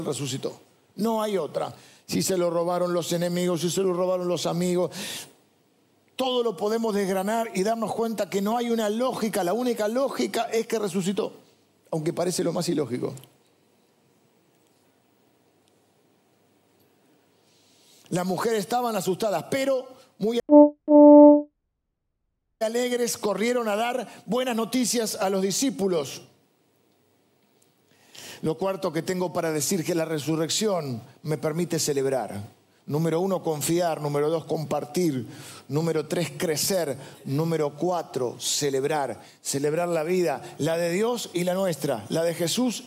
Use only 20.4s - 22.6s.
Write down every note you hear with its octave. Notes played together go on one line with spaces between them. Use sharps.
D4
D4